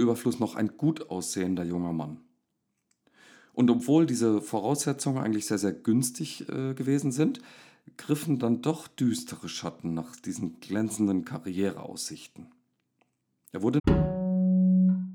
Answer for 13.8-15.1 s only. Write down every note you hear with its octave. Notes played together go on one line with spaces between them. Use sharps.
F#3